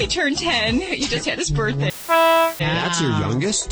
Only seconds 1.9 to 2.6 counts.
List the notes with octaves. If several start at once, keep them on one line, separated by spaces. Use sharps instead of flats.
E4